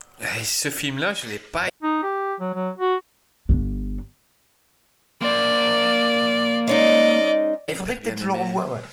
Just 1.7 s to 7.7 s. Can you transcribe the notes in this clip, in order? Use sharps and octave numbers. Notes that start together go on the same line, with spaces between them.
D#4
G4
F#3
F#3
F#4
G1 D4
A#3 C5 D5
G#3 C#4 D#4 D5 D#5